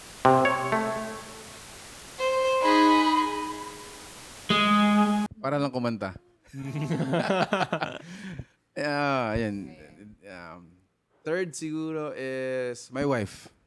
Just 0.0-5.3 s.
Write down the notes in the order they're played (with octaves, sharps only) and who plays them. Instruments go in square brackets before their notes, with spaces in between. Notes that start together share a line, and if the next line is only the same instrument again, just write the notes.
[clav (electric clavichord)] C3
C#5
A3
[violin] C5
[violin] D#4 G#4 [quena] B5
[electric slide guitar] G#3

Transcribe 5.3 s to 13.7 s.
Para lang kumanta. yeah, ayan. Um, third siguro is my wife.